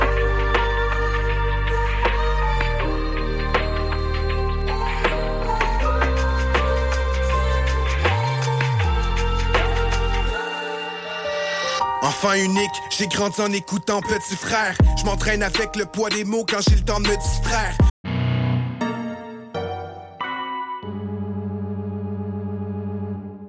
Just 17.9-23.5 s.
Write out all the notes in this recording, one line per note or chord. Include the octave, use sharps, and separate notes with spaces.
F#2 B2
A#3 A4 D#5 A#5
F#2 E3 A#4 D5 F#5 G5
C4 F#4 B5 D6
G2 G#3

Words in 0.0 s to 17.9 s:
Unique, j'ai grandi en écoutant petit frère. Je m'entraîne avec le poids des mots quand j'ai le temps de me distraire.